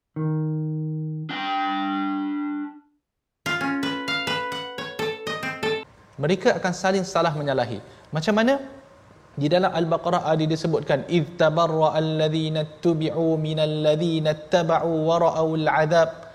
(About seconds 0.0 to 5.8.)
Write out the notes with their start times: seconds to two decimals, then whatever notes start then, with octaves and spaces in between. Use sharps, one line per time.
0.16 D#3
1.29 D4 G5
3.46 F4
3.61 C#4
3.83 B4
4.08 F5
4.27 B4
4.52 F#5
4.78 C#5
4.99 A4
5.27 D#5
5.43 C4
5.63 A4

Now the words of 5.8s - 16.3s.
mereka akan saling salah menyalahi. Macam mana? Di dalam al-baqarah ada disebutkan id tabarra alladhina tubi'u minal ladhina taba'u wa ra'u al-'adab